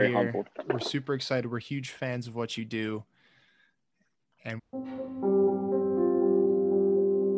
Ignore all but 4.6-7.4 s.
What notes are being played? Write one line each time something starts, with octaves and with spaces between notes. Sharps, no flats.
C4
C4
G3
G3
C4
F4
G3
F4
G3
C4
G3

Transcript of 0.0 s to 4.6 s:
Very here. humbled. We're super excited. We're huge fans of what you do. And